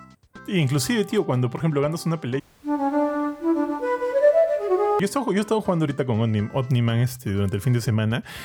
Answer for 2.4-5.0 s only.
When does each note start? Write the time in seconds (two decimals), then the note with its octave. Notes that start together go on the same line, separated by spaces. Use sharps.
2.63 D4
2.77 C#4
2.90 D4
3.42 E4
3.55 D4
3.68 D4
3.81 B4
4.01 B4
4.14 C#5
4.20 D5
4.33 E5
4.46 D5
4.59 G#4
4.69 F#4
4.77 G#4